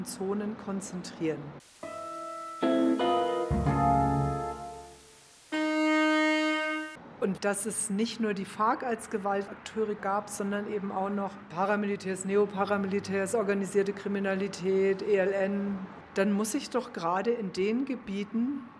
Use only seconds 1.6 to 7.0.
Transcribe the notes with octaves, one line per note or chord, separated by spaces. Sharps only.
D#5 E5
A3 C4 E4
F4 A#4 B4 D#5
C#2 F#3 A3
C#3 F4 G#4 A4
D#4